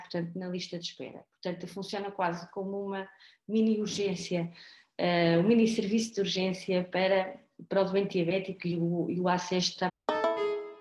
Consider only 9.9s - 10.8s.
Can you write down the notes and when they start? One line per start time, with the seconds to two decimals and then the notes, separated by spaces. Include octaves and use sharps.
10.09 D#4 A4
10.24 E4
10.37 G#4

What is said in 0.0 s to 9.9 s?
portanto, na lista de espera. Portanto, funciona quase como uma mini urgência, um mini serviço de urgência para para o doente diabético e o, e o ACES está